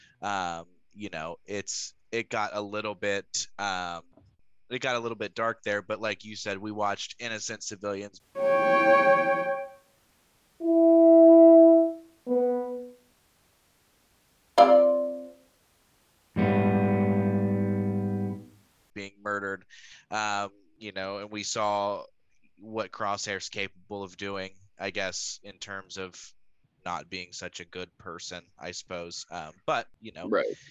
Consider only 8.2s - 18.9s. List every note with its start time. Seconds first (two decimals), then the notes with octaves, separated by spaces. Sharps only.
8.39 C#5 G5
10.62 E4
12.28 B3
14.58 C4 F4 D5
16.36 G#2 G3 B3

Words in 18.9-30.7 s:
being murdered, um, you know, and we saw what Crosshair's capable of doing, I guess, in terms of not being such a good person, I suppose. Um, but you know, right.